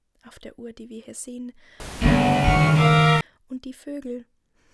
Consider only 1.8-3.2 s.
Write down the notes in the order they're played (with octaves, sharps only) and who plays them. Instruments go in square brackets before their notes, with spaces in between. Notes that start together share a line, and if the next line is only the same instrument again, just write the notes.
[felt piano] F#1 G2 A3 [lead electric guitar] D2 [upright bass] B3
[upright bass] D#3 [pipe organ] C#6 F6
[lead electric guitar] A#4 [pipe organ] E5 F5 D6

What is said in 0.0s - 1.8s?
auf der Uhr, die wir hier sehen,